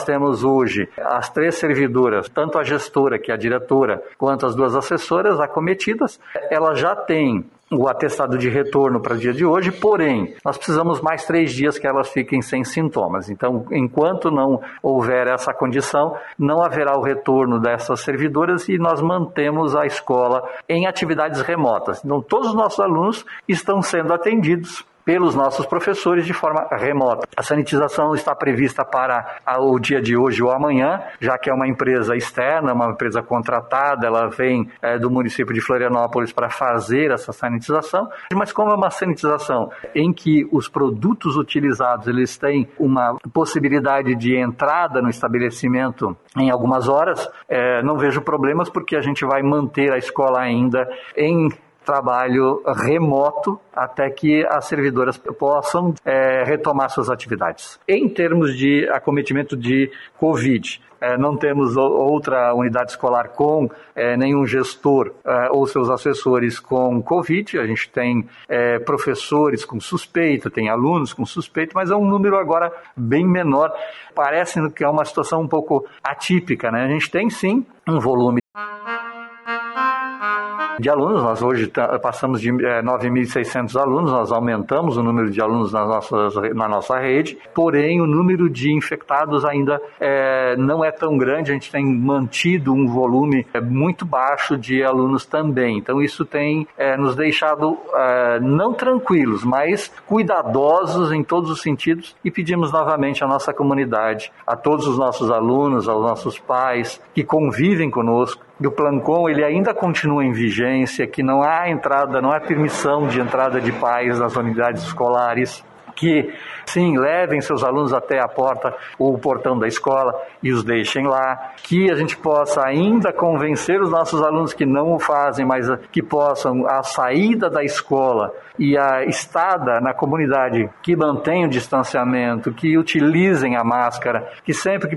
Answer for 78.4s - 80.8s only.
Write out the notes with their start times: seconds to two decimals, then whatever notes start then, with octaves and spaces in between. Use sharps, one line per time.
78.56 G#3
78.86 A#3
79.47 A#3
79.76 C4
80.21 G#3
80.59 D#4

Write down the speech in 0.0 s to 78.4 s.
temos hoje as três servidoras, tanto a gestora, que é a diretora, quanto as duas assessoras acometidas, elas já têm o atestado de retorno para o dia de hoje, porém, nós precisamos mais três dias que elas fiquem sem sintomas. Então, enquanto não houver essa condição, não haverá o retorno dessas servidoras e nós mantemos a escola em atividades remotas. Então, todos os nossos alunos estão sendo atendidos pelos nossos professores de forma remota. A sanitização está prevista para o dia de hoje ou amanhã, já que é uma empresa externa, uma empresa contratada, ela vem é, do município de Florianópolis para fazer essa sanitização. Mas como é uma sanitização em que os produtos utilizados eles têm uma possibilidade de entrada no estabelecimento em algumas horas, é, não vejo problemas porque a gente vai manter a escola ainda em trabalho remoto até que as servidoras possam é, retomar suas atividades. Em termos de acometimento de Covid, é, não temos outra unidade escolar com é, nenhum gestor é, ou seus assessores com Covid. A gente tem é, professores com suspeita, tem alunos com suspeita, mas é um número agora bem menor. Parece que é uma situação um pouco atípica. Né? A gente tem sim um volume